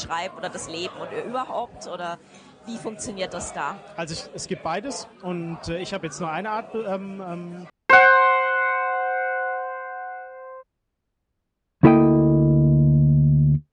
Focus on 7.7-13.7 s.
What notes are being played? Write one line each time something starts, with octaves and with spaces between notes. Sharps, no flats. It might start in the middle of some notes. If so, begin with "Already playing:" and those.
C5 F#5
D2 A#3 E4 A4 D#5 G5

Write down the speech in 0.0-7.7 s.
Schreiben oder das Leben und überhaupt? Oder wie funktioniert das da? Also ich, es gibt beides und äh, ich habe jetzt nur eine Art ähm, ähm,